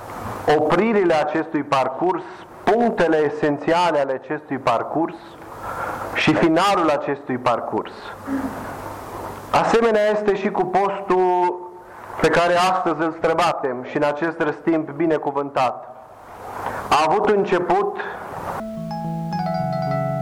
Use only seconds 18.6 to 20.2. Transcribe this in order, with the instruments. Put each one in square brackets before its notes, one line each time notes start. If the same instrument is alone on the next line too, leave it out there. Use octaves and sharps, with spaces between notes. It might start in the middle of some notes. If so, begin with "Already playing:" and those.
Already playing: [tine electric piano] A3 E5
E3
G#5
E3
F#3 G#5
F#5
E5
F#5
C#3
E5
F#5
C#3 E5